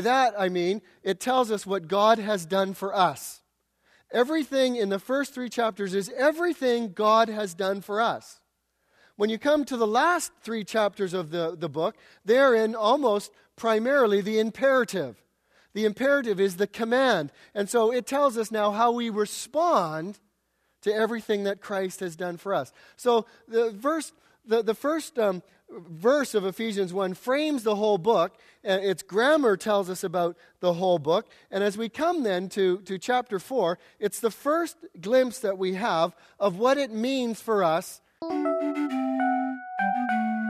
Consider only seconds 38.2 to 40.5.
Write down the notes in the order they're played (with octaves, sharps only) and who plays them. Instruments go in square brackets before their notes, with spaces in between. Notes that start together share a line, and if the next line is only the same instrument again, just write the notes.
[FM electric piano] E4
[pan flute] D4 [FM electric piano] F#4
[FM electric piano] E5
[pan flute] D4
D4
C4
[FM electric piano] F#5
[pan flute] G3 [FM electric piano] G5
[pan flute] B3
[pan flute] A3 [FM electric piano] F#5